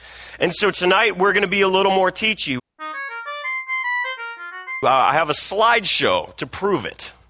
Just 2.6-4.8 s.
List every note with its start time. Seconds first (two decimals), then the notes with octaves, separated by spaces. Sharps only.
2.80 D#4
2.94 C#5
3.10 A#4
3.26 D5
3.44 C6
3.68 C6
3.84 B5
4.04 C5
4.18 A#4
4.38 F4
4.52 F#4
4.67 C6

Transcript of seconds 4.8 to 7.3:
Uh, I have a slideshow to prove it,